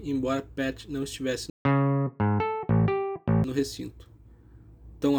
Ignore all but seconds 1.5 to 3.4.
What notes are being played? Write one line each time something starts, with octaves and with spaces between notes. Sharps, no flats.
C#3
G#2
A4
A1
G4
A1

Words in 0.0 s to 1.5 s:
embora Pat não estivesse